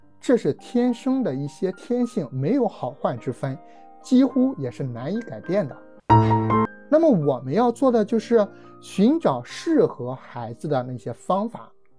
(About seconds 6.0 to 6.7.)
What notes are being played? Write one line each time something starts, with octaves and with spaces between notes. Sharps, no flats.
A2 A#5
A#5
A3 C6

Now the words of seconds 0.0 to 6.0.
这是天生的一些天性，没有好坏之分，几乎也是难以改变的。